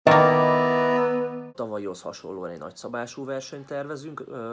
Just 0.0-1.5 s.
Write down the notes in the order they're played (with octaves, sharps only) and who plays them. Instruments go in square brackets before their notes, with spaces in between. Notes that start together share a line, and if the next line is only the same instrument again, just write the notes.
[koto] D#3 A#3 [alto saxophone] B3 [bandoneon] E4 D5 A#5 [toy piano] D#5